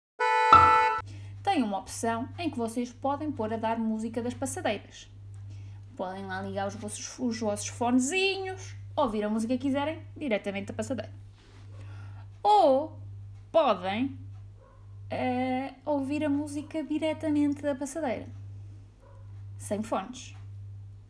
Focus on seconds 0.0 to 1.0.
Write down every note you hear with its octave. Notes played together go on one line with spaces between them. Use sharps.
A4 B4
E6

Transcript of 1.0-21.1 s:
têm uma opção em que vocês podem pôr a dar música das passadeiras. Podem lá ligar os vossos, os vossos fonezinhos, ouvir a música que quiserem diretamente da passadeira. Ou podem uh, ouvir a música diretamente da passadeira, sem fones.